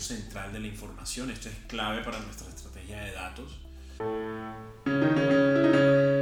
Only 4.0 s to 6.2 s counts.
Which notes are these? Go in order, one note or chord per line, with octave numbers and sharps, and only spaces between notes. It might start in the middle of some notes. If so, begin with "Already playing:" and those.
Already playing: A2 A3
C#3 C#4
D#3 D#4
C#3 C#4
C#3 C#4
E4
D#4
C#3 C#4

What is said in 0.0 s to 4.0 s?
central de la información. Esto es clave para nuestra estrategia de datos.